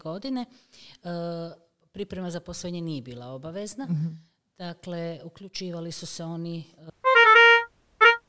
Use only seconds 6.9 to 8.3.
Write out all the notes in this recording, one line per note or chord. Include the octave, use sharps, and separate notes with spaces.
C5
A#4
A4
A#4
A4
A#4